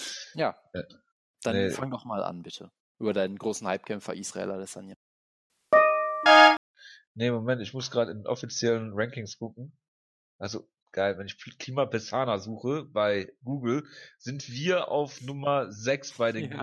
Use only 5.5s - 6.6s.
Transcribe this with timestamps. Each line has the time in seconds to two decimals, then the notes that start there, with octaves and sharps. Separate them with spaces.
5.73 D#5 D6 A#6
6.26 D#4 F5 G#5